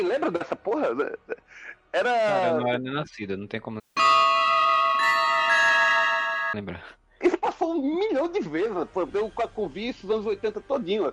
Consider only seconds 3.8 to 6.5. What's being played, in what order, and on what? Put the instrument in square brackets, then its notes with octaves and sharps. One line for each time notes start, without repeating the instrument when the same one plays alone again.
[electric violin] E5 [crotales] C#6 D#6
[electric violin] E5 A#5 [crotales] A6 B6
[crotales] G#6 A6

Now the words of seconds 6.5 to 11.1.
lembrar. Isso passou um milhão de vezes. Foi, eu com a Covid isso nos anos 80 todinho.